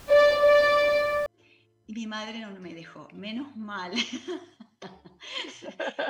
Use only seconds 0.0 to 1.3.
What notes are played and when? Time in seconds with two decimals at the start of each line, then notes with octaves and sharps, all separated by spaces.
0.11 D5
0.45 D5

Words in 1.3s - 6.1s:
Y mi madre no me dejó, menos mal.